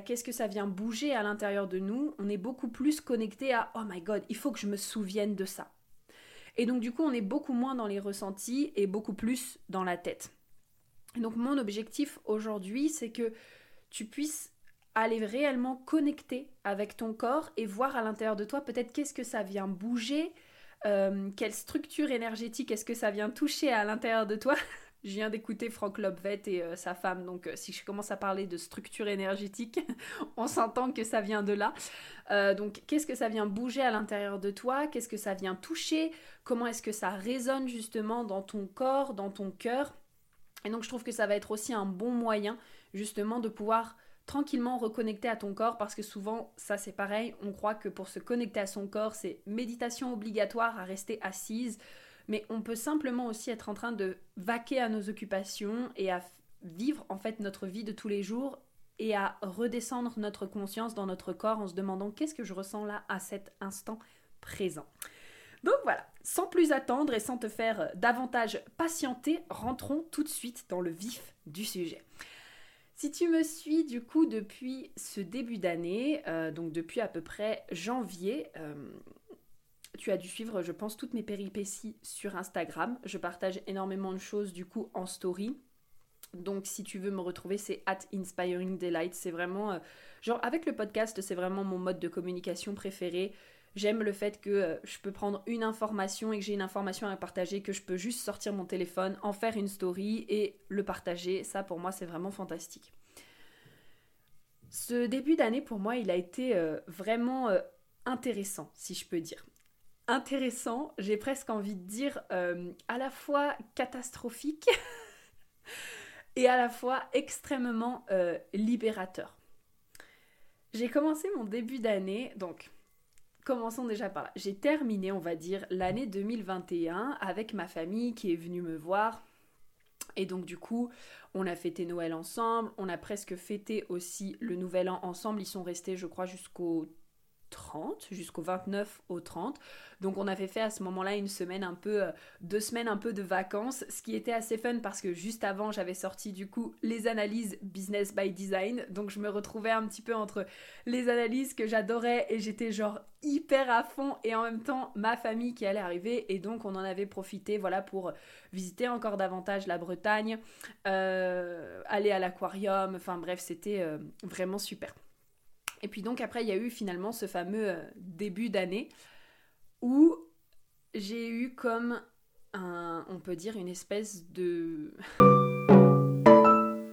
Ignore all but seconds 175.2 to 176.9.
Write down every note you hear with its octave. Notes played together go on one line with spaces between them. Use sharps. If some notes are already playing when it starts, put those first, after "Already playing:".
Already playing: C#3 G3 C#4 F#4 B4 D6
C#3 G3 C#4 F#4 B4
A3 E4 A4 D5 B5
E6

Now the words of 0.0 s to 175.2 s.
qu'est-ce que ça vient bouger à l'intérieur de nous. On est beaucoup plus connecté à oh my god, il faut que je me souvienne de ça. Et donc du coup, on est beaucoup moins dans les ressentis et beaucoup plus dans la tête. Donc mon objectif aujourd'hui, c'est que tu puisses aller réellement connecter avec ton corps et voir à l'intérieur de toi peut-être qu'est-ce que ça vient bouger, euh, quelle structure énergétique est-ce que ça vient toucher à l'intérieur de toi Je viens d'écouter Franck Lobvet et euh, sa femme, donc euh, si je commence à parler de structure énergétique, on s'entend que ça vient de là. Euh, donc qu'est-ce que ça vient bouger à l'intérieur de toi? Qu'est-ce que ça vient toucher? Comment est-ce que ça résonne justement dans ton corps, dans ton cœur? Et donc je trouve que ça va être aussi un bon moyen justement de pouvoir tranquillement reconnecter à ton corps parce que souvent ça c'est pareil, on croit que pour se connecter à son corps c'est méditation obligatoire à rester assise mais on peut simplement aussi être en train de vaquer à nos occupations et à vivre en fait notre vie de tous les jours et à redescendre notre conscience dans notre corps en se demandant qu'est-ce que je ressens là à cet instant présent. Donc voilà, sans plus attendre et sans te faire davantage patienter, rentrons tout de suite dans le vif du sujet. Si tu me suis du coup depuis ce début d'année, euh, donc depuis à peu près janvier, euh, tu as dû suivre, je pense, toutes mes péripéties sur Instagram. Je partage énormément de choses du coup en story. Donc si tu veux me retrouver, c'est at Inspiring Delight. C'est vraiment... Euh, genre avec le podcast, c'est vraiment mon mode de communication préféré. J'aime le fait que euh, je peux prendre une information et que j'ai une information à partager, que je peux juste sortir mon téléphone, en faire une story et le partager. Ça pour moi c'est vraiment fantastique. Ce début d'année pour moi il a été euh, vraiment intéressant si je peux dire. Intéressant, j'ai presque envie de dire à la fois catastrophique. et à la fois extrêmement euh, libérateur. J'ai commencé mon début d'année, donc commençons déjà par là. J'ai terminé, on va dire, l'année 2021 avec ma famille qui est venue me voir. Et donc du coup, on a fêté Noël ensemble, on a presque fêté aussi le Nouvel An ensemble. Ils sont restés, je crois, jusqu'au 30 jusqu'au 29 au 30. Donc on avait fait à ce moment-là une semaine un peu, euh, deux semaines un peu de vacances, ce qui était assez fun parce que juste avant j'avais sorti du coup les analyses business by design. Donc je me retrouvais un petit peu entre les analyses que j'adorais et j'étais genre hyper à fond et en même temps ma famille qui allait arriver et donc on en avait profité voilà pour visiter encore davantage la Bretagne, euh, aller à l'aquarium, enfin bref c'était euh, vraiment super. Et puis donc après, il y a eu finalement ce fameux euh, début d'année où j'ai eu comme un, on peut dire, une espèce de,